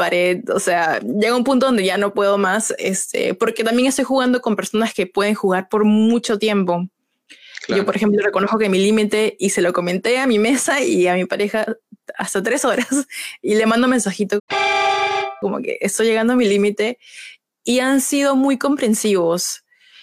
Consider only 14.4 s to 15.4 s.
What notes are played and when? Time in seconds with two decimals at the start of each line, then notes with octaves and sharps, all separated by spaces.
14.52 G4 G#4 E5 G5 D6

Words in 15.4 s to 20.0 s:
como que estoy llegando a mi límite, y han sido muy comprensivos.